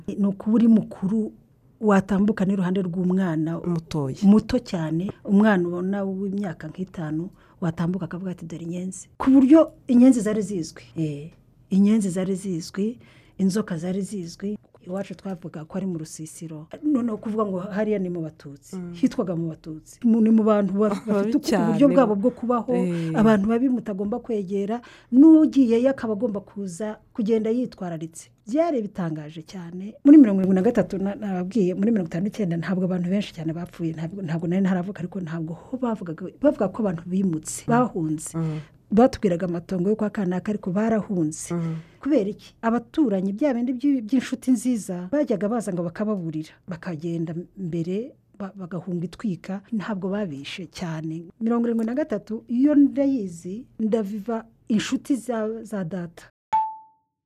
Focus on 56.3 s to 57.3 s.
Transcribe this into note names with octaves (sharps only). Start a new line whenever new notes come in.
A5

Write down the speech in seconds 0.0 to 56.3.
ni ukuba uri mukuru watambuka n'iruhande rw'umwana mutoya. muto cyane umwana ubona w'imyaka nk'itanu watambuka akavuga ati dore inyenzi. Ku buryo inyenzi zari zizwi. Eh, inyenzi zari zizwi inzoka zari zizwi. Iwacu twavuga ko ari mu rusisiro. Noneho kuvuga ngo hariya ni mu batutsi. Hitwaga mu batutsi. Ni mu bantu ba- bafite uburyo bwabo bwo kubaho. Eh. abantu babi mutagomba kwegera. N'ugiyeyo akaba agomba kuza kugenda yitwararitse. Byari bitangaje cyane. Muri mirongo irindwi na gatatu na- nababwiye muri mirongo itanu n'icyenda ntabwo abantu benshi cyane bapfuye. Ntabwo nari ntaravuga ariko ntabwo bavuga ko abantu bimutse bahunze. Batubwiraga amatongo yo kwa kanaka ariko barahunze. Kubera iki? Abaturanyi bya bindi by'i- by'inshuti nziza bajyaga baza ngo bakababurira. Bakagenda mbere ba- bagahunga itwika. Ntabwo babishe cyane. Mirongo irindwi na gatatu iyo ndayizi ndaviva inshuti za, za data.